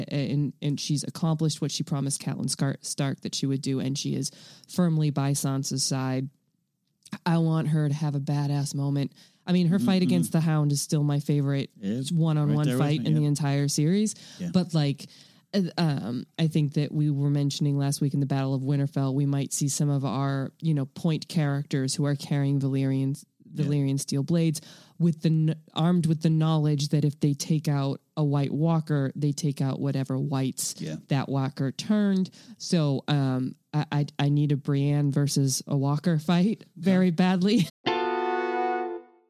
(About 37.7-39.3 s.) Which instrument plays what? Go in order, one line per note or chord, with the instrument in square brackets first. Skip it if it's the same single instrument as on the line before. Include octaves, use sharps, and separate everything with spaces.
[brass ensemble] B3 F#4 [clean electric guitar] F4 A4